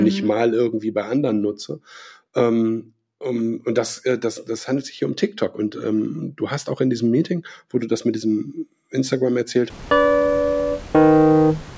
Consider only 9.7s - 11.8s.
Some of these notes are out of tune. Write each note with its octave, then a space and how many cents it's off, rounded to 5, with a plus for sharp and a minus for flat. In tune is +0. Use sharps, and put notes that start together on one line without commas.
D4 -35 B4 +0 D5 -25
D#3 +0 B4 +0